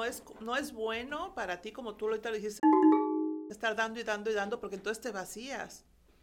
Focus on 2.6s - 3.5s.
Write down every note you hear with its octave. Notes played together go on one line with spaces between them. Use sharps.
D#4
F#4
D#4
G#4